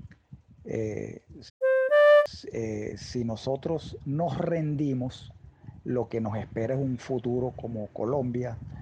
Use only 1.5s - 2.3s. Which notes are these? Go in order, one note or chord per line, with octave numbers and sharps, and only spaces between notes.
C5
D5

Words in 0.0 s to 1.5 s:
eh,